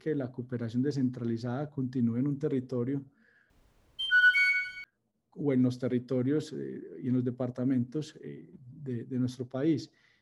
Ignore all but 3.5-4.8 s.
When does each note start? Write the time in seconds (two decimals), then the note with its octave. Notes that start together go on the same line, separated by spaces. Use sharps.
3.99 G7
4.11 F#6
4.22 F#6
4.34 C#7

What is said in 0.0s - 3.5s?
que la cooperación descentralizada continúe en un territorio